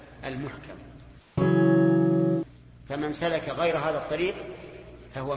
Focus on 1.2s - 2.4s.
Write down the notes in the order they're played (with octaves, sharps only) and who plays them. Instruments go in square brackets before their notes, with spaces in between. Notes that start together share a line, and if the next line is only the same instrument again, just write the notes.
[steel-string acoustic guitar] C#3 E3 F#3 C#4